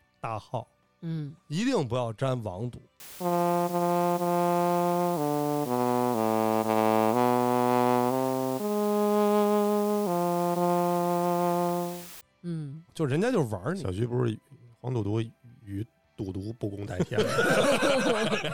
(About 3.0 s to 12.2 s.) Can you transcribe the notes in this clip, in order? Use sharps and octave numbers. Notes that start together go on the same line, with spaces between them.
F3
F3
F3
D3
B2
A2
A2
B2
C3
G#3
F3
F3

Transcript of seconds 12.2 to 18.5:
嗯，就人家就玩你小，徐不是黄赌毒与赌毒不共戴天吗？